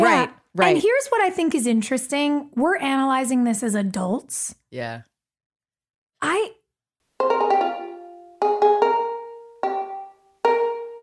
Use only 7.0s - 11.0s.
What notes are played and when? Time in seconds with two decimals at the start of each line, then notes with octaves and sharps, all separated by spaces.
7.20 C5
7.30 A#4
7.40 G#4
7.50 G4
7.61 F4
8.42 G#4
8.62 G#4
8.82 A#4
9.63 G4
10.45 A#4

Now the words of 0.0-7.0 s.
Right, right. And here's what I think is interesting. We're analyzing this as adults. Yeah. I